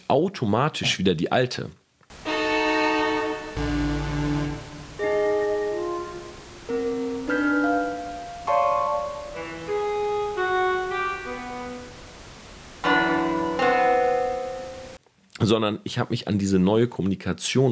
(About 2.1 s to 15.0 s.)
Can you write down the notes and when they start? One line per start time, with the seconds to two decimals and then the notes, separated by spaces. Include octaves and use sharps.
2.26 D#4 F#4 A4
3.55 A1 D3
4.99 D#4 G#4 D#5
5.70 F4
6.69 C4 A#4
7.28 D4 D#4 B4 F6 G6 B6
7.64 F5
8.47 C#5 D5 F5 A5 C6 C#6
9.34 E3
9.68 G#4
10.37 F#4
10.91 G4
11.25 B3
12.84 F#2 E3 D4 E4
13.59 B3 C4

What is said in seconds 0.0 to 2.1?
automatisch wieder die alte,